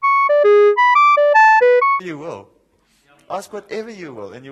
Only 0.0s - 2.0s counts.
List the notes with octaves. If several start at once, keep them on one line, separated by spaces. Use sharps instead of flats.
C#6
D5
G#4
B5
D6
D5
A5
B4
C#6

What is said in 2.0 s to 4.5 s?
you will. Ask whatever you will, and you